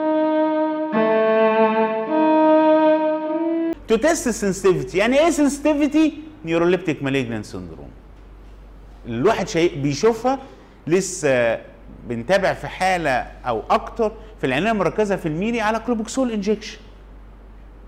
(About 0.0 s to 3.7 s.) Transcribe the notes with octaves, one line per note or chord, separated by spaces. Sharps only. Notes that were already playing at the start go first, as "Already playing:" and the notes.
Already playing: D#4
A3
D#4
E4